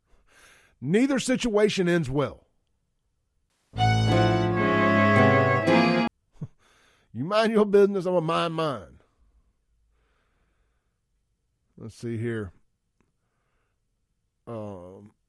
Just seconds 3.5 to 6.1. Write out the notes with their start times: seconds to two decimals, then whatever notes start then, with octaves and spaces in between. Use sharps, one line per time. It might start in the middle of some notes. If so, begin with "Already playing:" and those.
3.75 A1 F#5
4.08 F3 D4 E4
4.56 G#2 G#3 C#4 C#5 E5
5.16 C3 B3
5.67 E3 F3 A#3 C4 E4 G#4